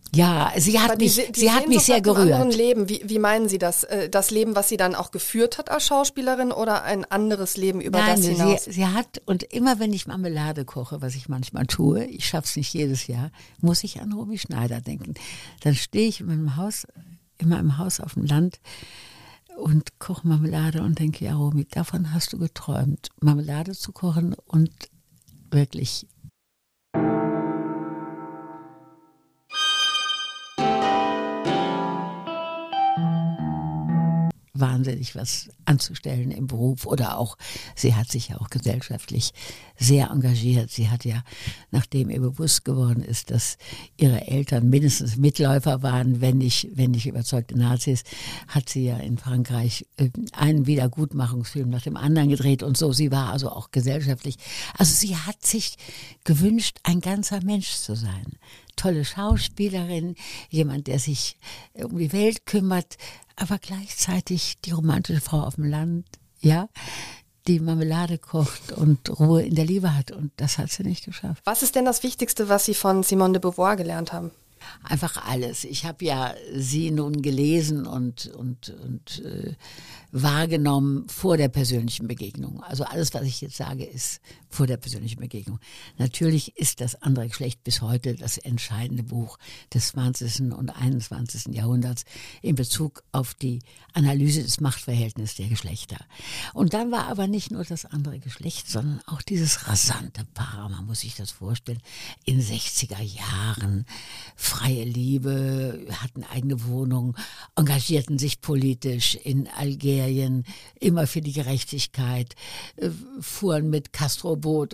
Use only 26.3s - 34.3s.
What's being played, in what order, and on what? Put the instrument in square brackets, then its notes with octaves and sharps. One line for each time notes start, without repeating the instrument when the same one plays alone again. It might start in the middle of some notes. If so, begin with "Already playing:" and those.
[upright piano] C3 D#3 E3 A3
[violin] D#6 G6
[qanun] A3 C4 G4
D4 B4 D#5
F3 G3 C#4
[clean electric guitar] E4
G5
E3
D#2
E3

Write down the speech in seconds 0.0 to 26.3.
ja, sie hat mich, die, die sie hat mich sehr gerührt. Leben. Wie, wie meinen Sie das? Äh, das Leben, was sie dann auch geführt hat als Schauspielerin oder ein anderes Leben über Nein, das hinaus? Sie, sie hat, und immer wenn ich Marmelade koche, was ich manchmal tue, ich schaff's nicht jedes Jahr, muss ich an Romy Schneider denken. Dann stehe ich in meinem Haus, in meinem Haus auf dem Land und koche Marmelade und denke, ja, Romy, davon hast du geträumt, Marmelade zu kochen und wirklich